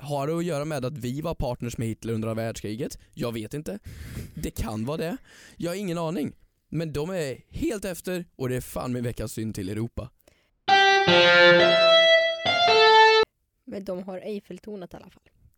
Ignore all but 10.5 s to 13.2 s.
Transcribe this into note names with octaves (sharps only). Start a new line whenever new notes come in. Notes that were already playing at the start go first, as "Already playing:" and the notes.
G4
F3
E5
F5
A4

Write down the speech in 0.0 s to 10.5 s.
Har det att göra med att vi var partners med Hitler under världskriget? Jag vet inte. Det kan vara det. Jag har ingen aning. Men de är helt efter och det är fan min veckans synd till Europa.